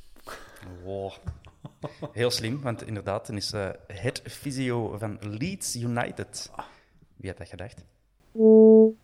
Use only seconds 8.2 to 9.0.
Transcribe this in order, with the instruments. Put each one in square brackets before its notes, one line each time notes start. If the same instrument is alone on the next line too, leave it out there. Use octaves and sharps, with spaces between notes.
[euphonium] A3